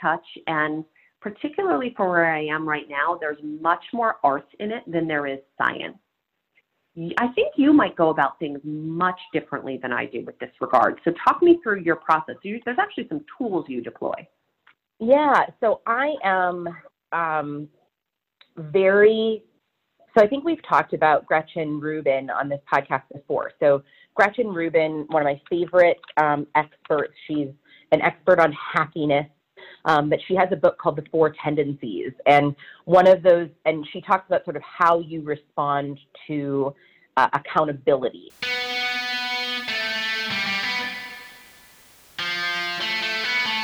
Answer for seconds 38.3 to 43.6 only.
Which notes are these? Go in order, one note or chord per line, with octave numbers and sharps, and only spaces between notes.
B3
A3
G3
G3
B3
F3
A3
A3
B3
A3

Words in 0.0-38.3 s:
touch, and particularly for where I am right now, there's much more art in it than there is science. I think you might go about things much differently than I do with this regard. So talk me through your process. You, there's actually some tools you deploy. Yeah, so I am um, very. So I think we've talked about Gretchen Rubin on this podcast before. So Gretchen Rubin, one of my favorite um, experts. She's an expert on happiness, um, but she has a book called The Four Tendencies, and one of those, and she talks about sort of how you respond to uh, accountability